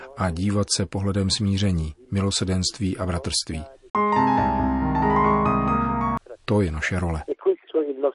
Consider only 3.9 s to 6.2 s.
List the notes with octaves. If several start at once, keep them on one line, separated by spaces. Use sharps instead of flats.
G#3 C6
A#5
C3 A5
G#5
C2 A5
C2
D#3
A5
G#3 A#5
B5
C6
G#3 C#6
C2 D#6
A#3 D#6
A#3
C#6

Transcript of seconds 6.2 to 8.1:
To je naše role.